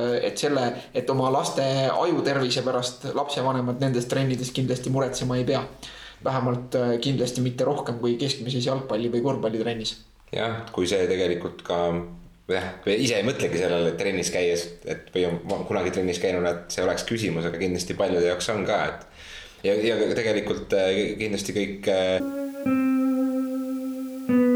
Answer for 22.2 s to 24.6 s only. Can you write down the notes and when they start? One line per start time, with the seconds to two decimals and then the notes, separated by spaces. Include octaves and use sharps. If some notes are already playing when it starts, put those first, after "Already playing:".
Already playing: C#4
22.66 C4
24.29 B3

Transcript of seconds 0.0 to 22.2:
et selle, et oma laste ajutervise pärast lapsevanemad nendes trennides kindlasti muretsema ei pea. vähemalt kindlasti mitte rohkem kui keskmises jalgpalli või korvpallitrennis. jah, kui see tegelikult ka jah, ise ei mõtlegi sellele trennis käies, et või on kunagi trennis käinud, et see oleks küsimus, aga kindlasti paljude jaoks on ka, et ja, ja tegelikult kindlasti kõik